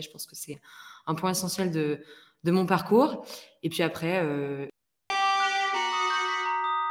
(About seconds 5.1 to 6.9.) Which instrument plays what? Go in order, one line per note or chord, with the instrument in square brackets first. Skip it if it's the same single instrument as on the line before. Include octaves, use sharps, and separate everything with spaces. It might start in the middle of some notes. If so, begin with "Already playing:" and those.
Already playing: [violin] G4
[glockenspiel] D6
F#6
B6
[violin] F#4 [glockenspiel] A#5
[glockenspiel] D#6
G6
B6
A#5
D#6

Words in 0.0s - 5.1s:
Je pense que c'est un point essentiel de, de mon parcours. Et puis après,